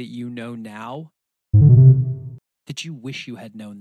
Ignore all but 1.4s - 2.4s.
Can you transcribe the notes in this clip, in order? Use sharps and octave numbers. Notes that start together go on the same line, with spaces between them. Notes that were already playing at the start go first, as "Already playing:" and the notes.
G#2
D3
B2
C3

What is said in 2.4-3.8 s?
that you wish you had known